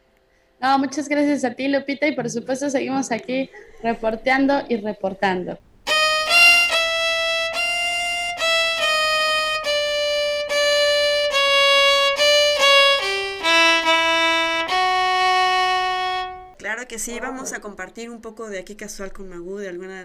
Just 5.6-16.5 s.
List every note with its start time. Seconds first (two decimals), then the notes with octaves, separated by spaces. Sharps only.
5.86 D#5
6.28 F5
6.70 E5
7.54 F5
8.38 E5
8.80 D#5
9.65 D5
10.49 D5
11.32 C#5
12.16 D5
12.58 C#5
13.01 G4
13.42 E4
13.84 E4
14.68 F#4